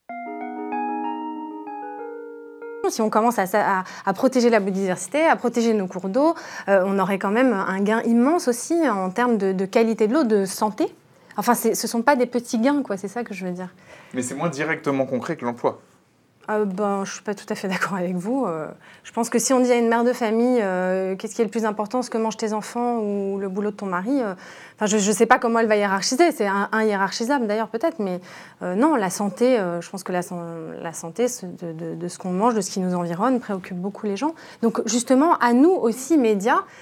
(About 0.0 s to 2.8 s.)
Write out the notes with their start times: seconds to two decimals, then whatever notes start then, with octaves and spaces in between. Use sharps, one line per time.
0.09 B3 F5
0.26 D#4 G#4
0.41 B3 F#5
0.56 D#4 G#4
0.72 B3 G#5
0.89 D#4 G#4
1.04 B3 A#5
1.20 D#4 G#4
1.36 D4
1.51 G#4
1.67 D4 G#5
1.82 G#4 B4
1.98 D4 A#4
2.15 G#4
2.30 D4
2.46 G#4
2.62 D4 A#4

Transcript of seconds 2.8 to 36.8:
Si on commence à, à- protéger la biodiversité, à protéger nos cours d'eau, euh, on aurait quand même un gain immense aussi en termes de qualité de l'eau, de santé. Enfin, ce ne sont pas des petits gains, quoi. C'est ça que je veux dire. Mais c'est moins directement concret que l'emploi. Euh, ben, je ne suis pas tout à fait d'accord avec vous. Euh, je pense que si on dit à une mère de famille euh, qu'est-ce qui est le plus important, ce que mangent tes enfants ou le boulot de ton mari, euh, enfin, je ne sais pas comment elle va hiérarchiser. C'est un, un hiérarchisable d'ailleurs peut-être, mais non, la santé, je pense que la, san- la santé ce- de, de- de ce qu'on mange, de ce qui nous environne, préoccupe beaucoup les gens. Donc justement, à nous aussi, médias,